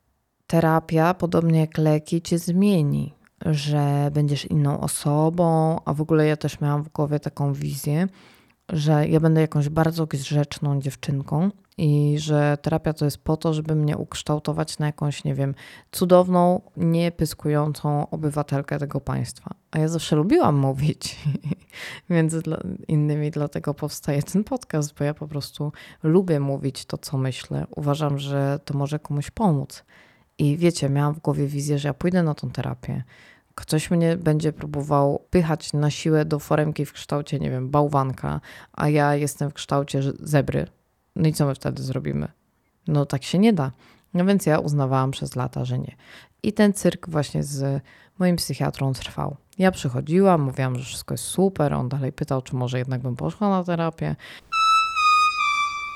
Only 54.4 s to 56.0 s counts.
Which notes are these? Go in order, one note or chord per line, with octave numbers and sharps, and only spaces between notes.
E6
D#6
D6